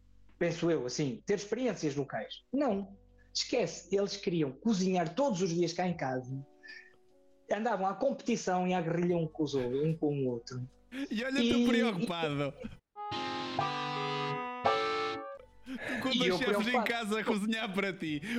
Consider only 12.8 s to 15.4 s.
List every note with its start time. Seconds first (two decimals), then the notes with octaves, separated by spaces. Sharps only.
12.97 G#4
13.12 C4 D#4 F4
13.59 D3 B3 G5 D6
13.96 G#4
14.65 D4 F4 A4 C#5 G5 D6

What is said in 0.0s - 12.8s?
Penso eu, assim, ter experiências locais. Não. Esquece, eles queriam cozinhar todos os dias cá em casa. Andavam à competição e à guerrilha um com, os, um com o outro. E olha tu preocupado.